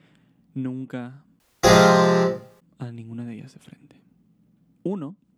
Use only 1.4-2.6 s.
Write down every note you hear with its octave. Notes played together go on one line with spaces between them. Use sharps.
C3 F3 G#3 C4 F4 G#4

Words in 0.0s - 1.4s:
nunca